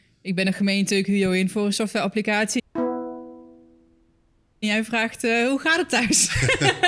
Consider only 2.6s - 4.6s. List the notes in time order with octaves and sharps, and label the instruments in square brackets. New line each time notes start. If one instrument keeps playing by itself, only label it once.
[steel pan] B3 E4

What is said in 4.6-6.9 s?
en jij vraagt, hoe gaat het thuis?